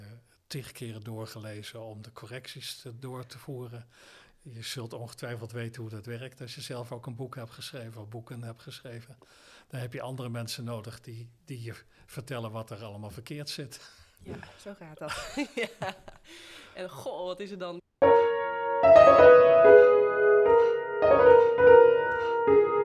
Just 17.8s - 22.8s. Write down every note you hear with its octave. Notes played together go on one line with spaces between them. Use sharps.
A#4 C#5
E5
D#5
C#5
B4 D#5
G#4 B4
A#4
D#5
C#5
B4
A#4
B4
A#4
G#4